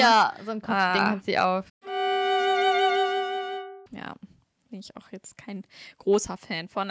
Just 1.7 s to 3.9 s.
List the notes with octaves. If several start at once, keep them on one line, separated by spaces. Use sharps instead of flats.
G4 F#5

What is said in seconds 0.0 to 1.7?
Ja, so ein Kopfding Ah. hat sie auf.